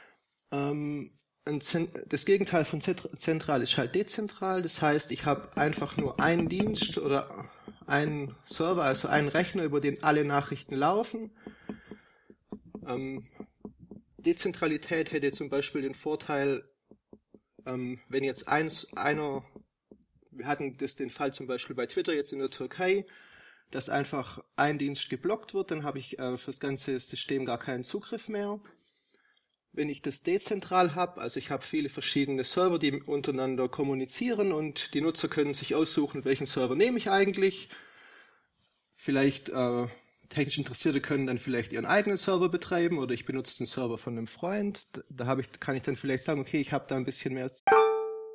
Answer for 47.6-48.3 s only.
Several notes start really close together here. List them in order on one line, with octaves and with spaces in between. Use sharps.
G5 A4 D6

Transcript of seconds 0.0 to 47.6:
Ähm, das Gegenteil von zentral ist halt dezentral. Das heißt, ich habe einfach nur einen Dienst oder einen Server, also einen Rechner, über den alle Nachrichten laufen. Ähm, Dezentralität hätte zum Beispiel den Vorteil, ähm, wenn jetzt eins, einer, wir hatten das den Fall zum Beispiel bei Twitter jetzt in der Türkei, dass einfach ein Dienst geblockt wird, dann habe ich äh, fürs ganze System gar keinen Zugriff mehr wenn ich das dezentral habe, also ich habe viele verschiedene Server, die untereinander kommunizieren und die Nutzer können sich aussuchen, welchen Server nehme ich eigentlich. Vielleicht äh, technisch Interessierte können dann vielleicht ihren eigenen Server betreiben oder ich benutze den Server von einem Freund. Da habe ich, kann ich dann vielleicht sagen, okay, ich habe da ein bisschen mehr